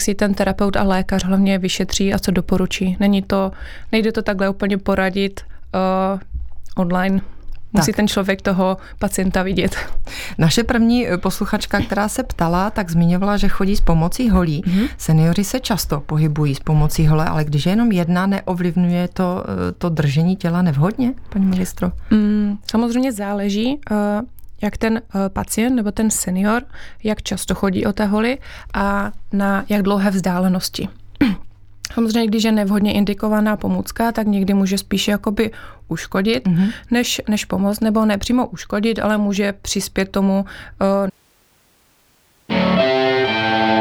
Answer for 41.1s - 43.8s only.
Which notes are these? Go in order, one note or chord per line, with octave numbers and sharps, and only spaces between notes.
D2 F#3
G4 E5
A2 G5